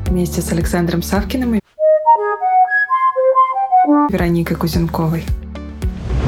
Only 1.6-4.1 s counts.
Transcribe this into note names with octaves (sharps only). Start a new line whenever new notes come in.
D#5
A#5
G#4
F#5
G#6
C6
C5
C6
G5
F#5
D4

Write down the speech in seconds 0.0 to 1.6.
вместе с Александром Савкиным и